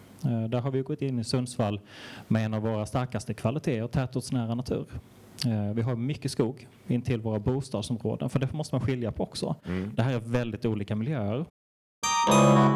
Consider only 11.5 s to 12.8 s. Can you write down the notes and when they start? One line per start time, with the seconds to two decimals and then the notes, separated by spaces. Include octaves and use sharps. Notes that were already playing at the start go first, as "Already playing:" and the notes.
12.04 G5 A#5 D6 D#6
12.27 C#2 F3 G3 E4 D#6
12.55 E4 F#4